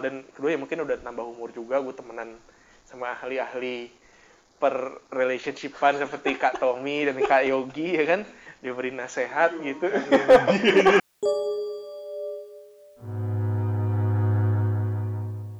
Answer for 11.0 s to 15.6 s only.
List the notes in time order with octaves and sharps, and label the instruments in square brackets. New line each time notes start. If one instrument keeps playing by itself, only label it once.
[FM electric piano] G#4 D5
[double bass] G#2 B2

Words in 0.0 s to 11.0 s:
Dan kedua ya mungkin udah nambah umur juga gue temenan sama ahli-ahli per relationshipan seperti Kak Tommy dan Kak Yogi ya kan diberi nasihat gitu